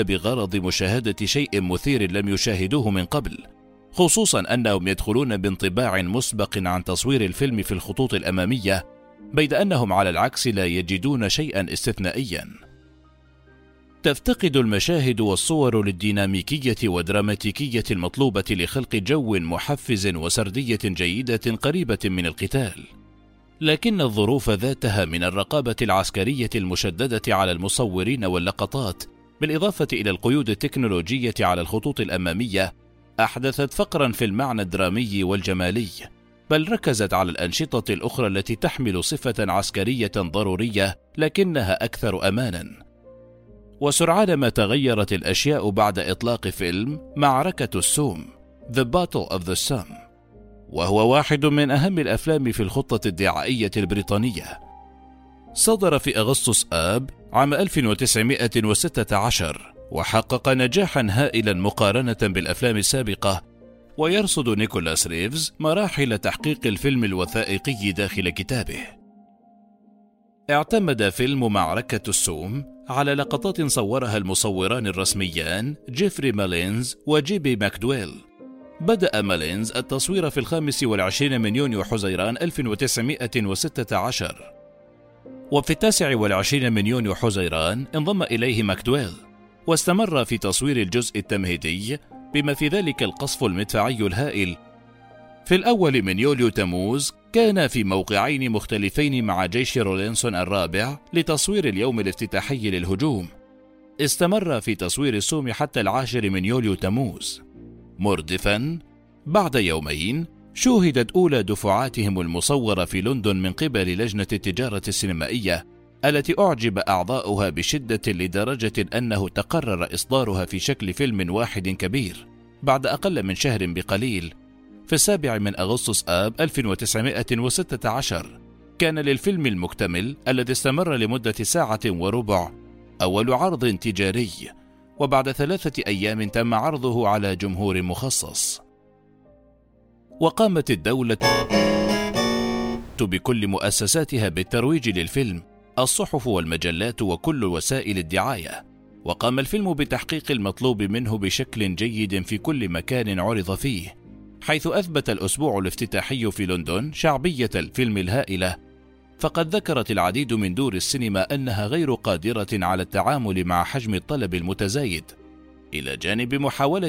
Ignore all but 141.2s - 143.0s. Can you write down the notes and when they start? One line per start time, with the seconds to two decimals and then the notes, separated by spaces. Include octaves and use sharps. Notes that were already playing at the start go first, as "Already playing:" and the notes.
141.21 A#1 F2 C#5 F#5 A5 C6
141.50 G#2 E3 F#3 F4
141.89 G#3 E4 F5
142.14 A#1 F#4 D5